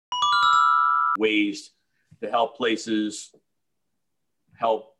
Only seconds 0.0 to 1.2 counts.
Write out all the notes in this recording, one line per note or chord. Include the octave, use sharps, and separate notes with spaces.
B5
D6
F6
E6
E6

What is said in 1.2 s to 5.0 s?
ways to help places help